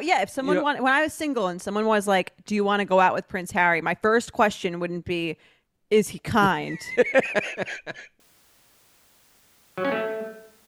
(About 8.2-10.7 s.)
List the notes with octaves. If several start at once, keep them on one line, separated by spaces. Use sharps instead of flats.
F#3
C#4
A3